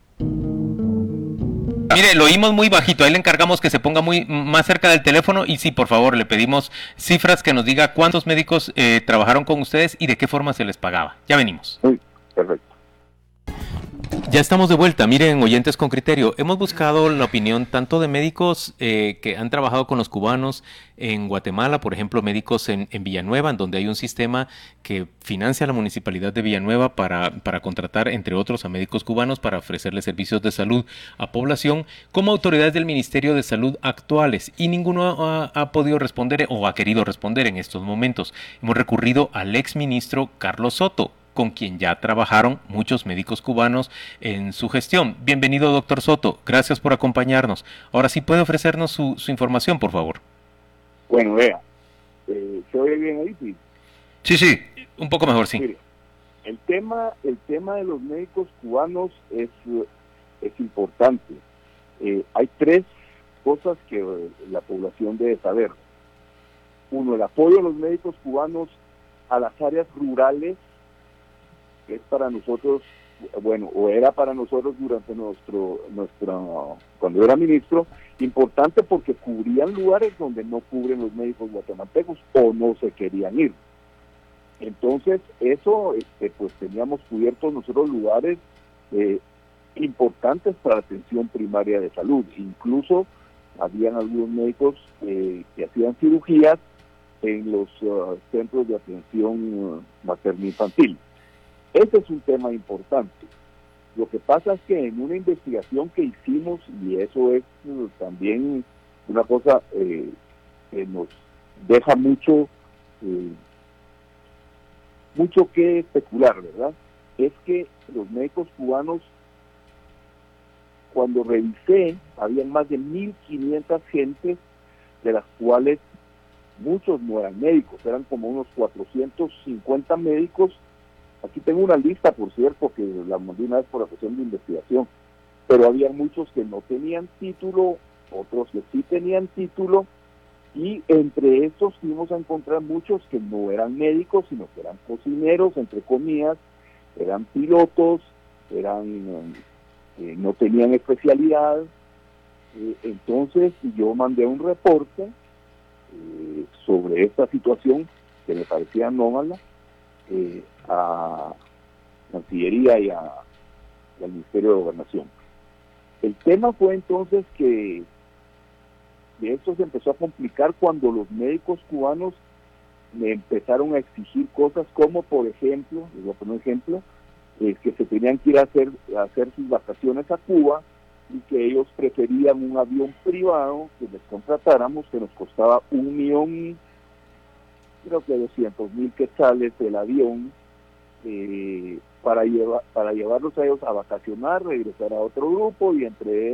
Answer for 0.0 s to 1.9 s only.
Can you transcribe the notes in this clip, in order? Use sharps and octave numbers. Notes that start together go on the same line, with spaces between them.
A1 B2 D#3
A2 D#3
G2 A3
D#3
F1 A#1 D#2 B2
G#1 F2 A#3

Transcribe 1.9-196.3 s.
mire, lo oímos muy bajito, ahí le encargamos que se ponga muy más cerca del teléfono y sí, por favor, le pedimos cifras que nos diga cuántos médicos eh, trabajaron con ustedes y de qué forma se les pagaba. Ya venimos. Sí, perfecto. Ya estamos de vuelta. Miren, oyentes con criterio, hemos buscado la opinión tanto de médicos eh, que han trabajado con los cubanos en Guatemala, por ejemplo, médicos en, Villanueva, en donde hay un sistema que financia la municipalidad de Villanueva para, contratar, entre otros, a médicos cubanos para ofrecerles servicios de salud a población, como autoridades del Ministerio de Salud actuales. Y ninguno ha, ha podido responder o ha querido responder en estos momentos. Hemos recurrido al ex ministro Carlos Soto con quien ya trabajaron muchos médicos cubanos en su gestión. Bienvenido, doctor Soto. Gracias por acompañarnos. Ahora sí puede ofrecernos su, información, por favor. Bueno, vea. Eh, ¿Se oye bien ahí? Sí, sí, sí un poco mejor, sí. el tema, el tema de los médicos cubanos es, es importante. Eh, hay tres cosas que la población debe saber. Uno, el apoyo a los médicos cubanos a las áreas rurales es para nosotros, bueno, o era para nosotros durante nuestro, nuestro, cuando era ministro, importante porque cubrían lugares donde no cubren los médicos guatemaltecos o no se querían ir. Entonces, eso, este, pues teníamos cubiertos nosotros lugares eh, importantes para atención primaria de salud. Incluso habían algunos médicos eh, que hacían cirugías en los uh, centros de atención uh, materno infantil. Ese es un tema importante. Lo que pasa es que en una investigación que hicimos, y eso es eh, también una cosa eh, que nos deja mucho, eh, mucho que especular, ¿verdad? Es que los médicos cubanos, cuando revisé, habían más de 1.500 gentes, de las cuales muchos no eran médicos, eran como unos 450 médicos Aquí tengo una lista, por cierto, que la mandé una vez por la cuestión de investigación, pero había muchos que no tenían título, otros que sí tenían título, y entre estos fuimos a encontrar muchos que no eran médicos, sino que eran cocineros, entre comillas, eran pilotos, eran eh, no tenían especialidad. Eh, entonces yo mandé un reporte eh, sobre esta situación que me parecía anómala eh, a Cancillería y, a, al Ministerio de Gobernación. El tema fue entonces que esto se empezó a complicar cuando los médicos cubanos me empezaron a exigir cosas como, por ejemplo, les voy a poner un ejemplo, es que se tenían que ir a hacer, a hacer sus vacaciones a Cuba y que ellos preferían un avión privado que les contratáramos que nos costaba un millón creo que 200 mil quetzales el avión eh, para llevar para llevarlos a ellos a vacacionar, regresar a otro grupo y entre